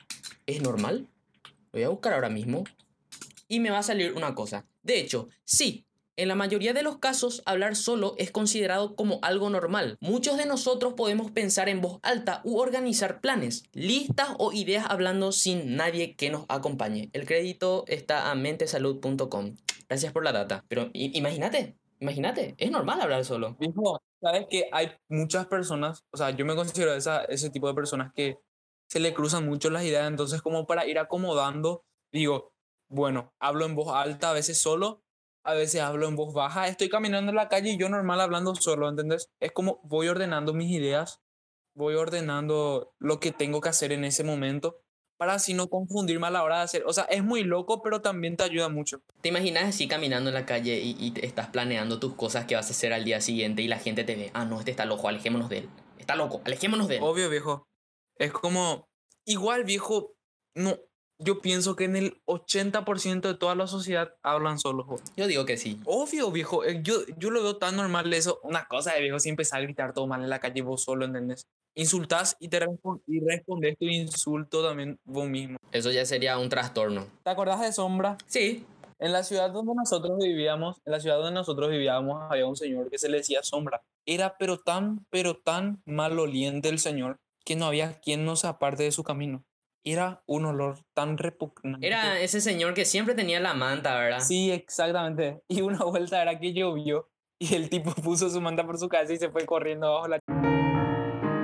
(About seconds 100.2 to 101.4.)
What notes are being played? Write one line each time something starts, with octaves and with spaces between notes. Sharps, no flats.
D#2 C#3
A#4
A#1
D#3 G#3